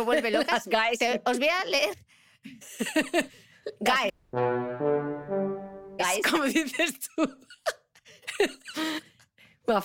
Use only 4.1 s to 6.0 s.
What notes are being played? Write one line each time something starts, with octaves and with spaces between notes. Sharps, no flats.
B2
D3
G3